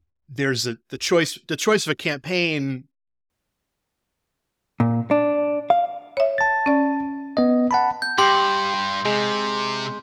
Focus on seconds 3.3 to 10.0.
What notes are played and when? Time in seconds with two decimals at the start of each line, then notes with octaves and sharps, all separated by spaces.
4.80 A#2
5.11 D4
5.70 F5
6.17 C#5 E5
6.38 A5 A6
6.66 C#4 D5
7.37 B3 D#5
7.71 F#5 A5 B5
8.02 G6
8.18 G2 G4 C6
9.05 C3 G#3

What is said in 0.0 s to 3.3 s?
there's a, the choice, the choice of a campaign,